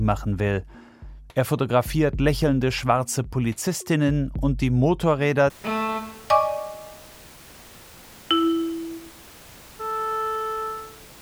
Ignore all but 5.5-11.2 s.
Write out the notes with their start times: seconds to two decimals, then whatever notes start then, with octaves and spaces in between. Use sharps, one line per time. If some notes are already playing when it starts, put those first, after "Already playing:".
5.64 A3
6.30 D5 D#5 G#5 C#6 D6
8.31 E4
9.79 A4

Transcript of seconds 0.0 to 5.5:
machen will– er fotografiert lächelnde schwarze Polizistinnen und die Motorräder